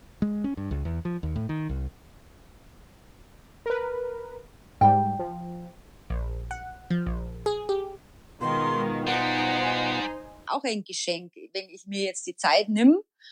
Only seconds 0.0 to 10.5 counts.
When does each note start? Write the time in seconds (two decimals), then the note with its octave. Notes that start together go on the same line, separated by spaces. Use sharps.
0.22 G#3
0.44 C#4
0.57 G2
0.71 C#2
0.85 E2
1.05 F3
1.23 D#2
1.36 A2
1.49 D#3
1.69 C2
3.66 A#4 B4
4.81 G#2 G3 G5
5.19 F3
6.10 A#1
6.51 F#5
6.90 F3
7.06 A#1
7.46 G#4
7.69 G4
8.41 B2 D#3 G#3 B3 F4 C6
9.07 G3 D#4 C5 F#5 G#5